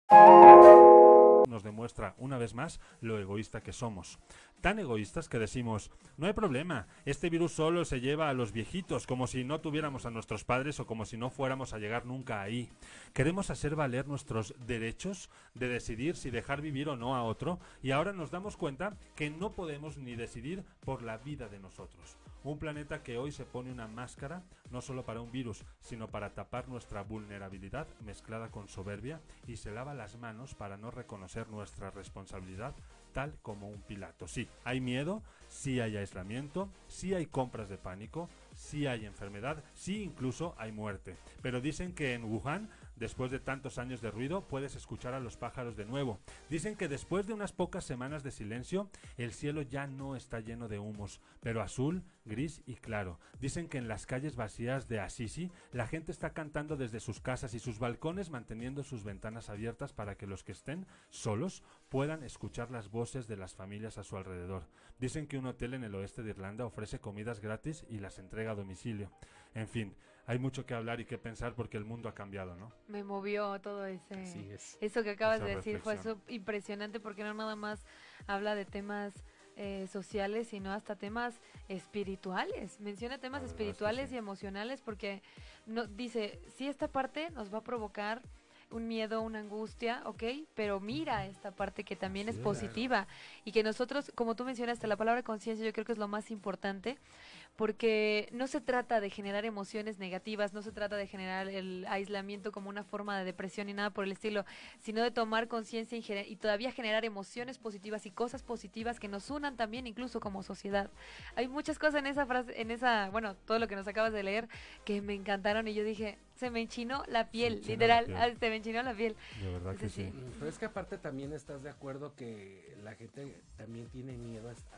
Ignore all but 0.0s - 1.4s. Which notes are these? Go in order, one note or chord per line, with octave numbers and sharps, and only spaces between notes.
F3 G#3 G#5
F3 G#3 A#5
G#3 B3 G#5
D#5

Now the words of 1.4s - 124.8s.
nos demuestra una vez más lo egoísta que somos. Tan egoístas que decimos, no hay problema, este virus solo se lleva a los viejitos, como si no tuviéramos a nuestros padres o como si no fuéramos a llegar nunca ahí. Queremos hacer valer nuestros derechos de decidir si dejar vivir o no a otro y ahora nos damos cuenta que no podemos ni decidir por la vida de nosotros. Un planeta que hoy se pone una máscara no solo para un virus, sino para tapar nuestra vulnerabilidad mezclada con soberbia y se lava las manos para no reconocer nuestra responsabilidad tal como un Pilato. Sí, hay miedo, sí hay aislamiento, sí hay compras de pánico, sí hay enfermedad, sí incluso hay muerte. Pero dicen que en Wuhan, después de tantos años de ruido, puedes escuchar a los pájaros de nuevo. Dicen que después de unas pocas semanas de silencio, el cielo ya no está lleno de humos, pero azul, gris y claro. Dicen que en las calles vacías de Assisi, la gente está cantando desde sus casas y sus balcones manteniendo sus ventanas abiertas para que los que estén solos puedan escuchar las voces de las familias a su alrededor. Dicen que un hotel en el oeste de Irlanda ofrece comidas gratis y las entrega a domicilio. En fin, hay mucho que hablar y que pensar porque el mundo ha cambiado, ¿no? Me movió todo ese. Así es. Eso que acabas Esa de decir fue reflexión. eso impresionante porque no nada más habla de temas eh, sociales, sino hasta temas espirituales. Menciona temas espirituales sí. y emocionales porque no dice, sí, esta parte nos va a provocar un miedo, una angustia, ¿ok? Pero mira esta parte que también es positiva y que nosotros, como tú mencionaste, la palabra conciencia yo creo que es lo más importante porque no se trata de generar emociones negativas, no se trata de generar el aislamiento como una forma de depresión ni nada por el estilo, sino de tomar conciencia y, y todavía generar emociones positivas y cosas positivas que nos unan también incluso como sociedad. Hay muchas cosas en esa frase, en esa, bueno, todo lo que nos acabas de leer que me encantaron y yo dije, se me enchinó la piel, literal, la piel. se me enchinó la piel. De verdad Entonces, sí. Pero es que aparte también estás de acuerdo que la gente también tiene miedo a,